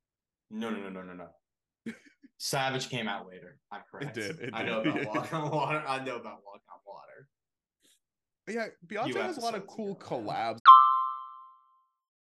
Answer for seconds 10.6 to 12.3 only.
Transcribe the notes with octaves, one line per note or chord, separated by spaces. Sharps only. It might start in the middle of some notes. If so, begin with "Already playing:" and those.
C6 D6 E6